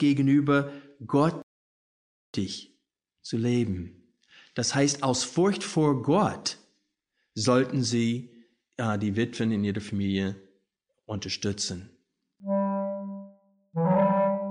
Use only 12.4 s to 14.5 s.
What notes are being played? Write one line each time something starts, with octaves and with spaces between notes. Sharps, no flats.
G3
E3
F#3
G3